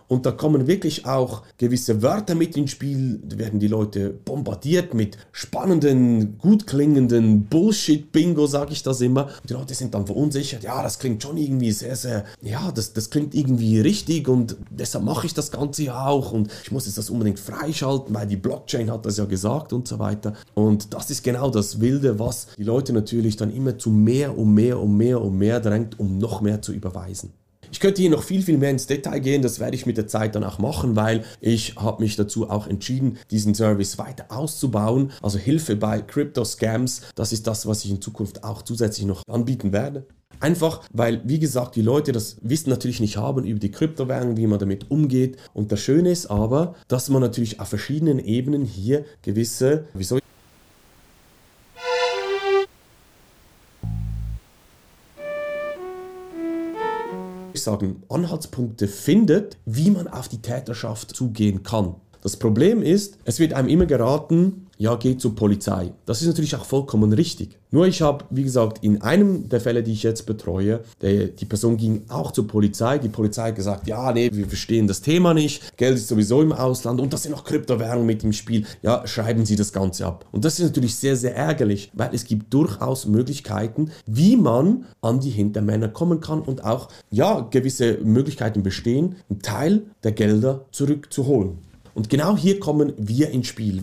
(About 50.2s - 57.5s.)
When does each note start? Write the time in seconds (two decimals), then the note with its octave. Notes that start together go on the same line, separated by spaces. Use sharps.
51.74 B4 F5 A5 B5
52.08 G4
53.83 A1
55.20 D5
55.80 F#4
56.32 E4
56.77 A4 A#4
57.09 F#3